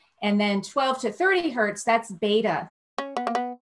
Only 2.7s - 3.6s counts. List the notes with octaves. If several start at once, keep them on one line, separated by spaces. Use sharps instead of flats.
C#4
B3
A#3
B3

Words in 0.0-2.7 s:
And then 12 to 30 hertz, that's beta.